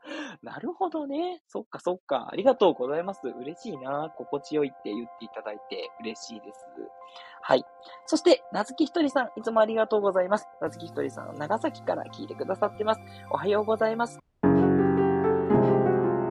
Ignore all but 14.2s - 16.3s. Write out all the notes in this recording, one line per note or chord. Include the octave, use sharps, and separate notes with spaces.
F#2 C#3 E3 G#4
F#4
G4
G4
A4
C2 C3 F3 G#3 G#4
G4
F#4
F4